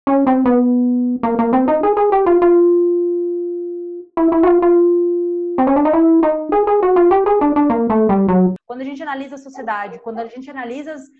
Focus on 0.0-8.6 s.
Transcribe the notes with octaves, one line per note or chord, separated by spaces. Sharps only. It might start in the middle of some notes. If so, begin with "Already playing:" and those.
C#4
C4
B3
A#3
A#3
C4
D#4
G#4
G#4
G4
F4
F4
E4
E4
F#4
F4
F4
C4
C#4
D4
D#4
E4
D#4
G#4
G#4
F#4
F4
G4
G#4
D4
D4
A#3
A3
G3
F#3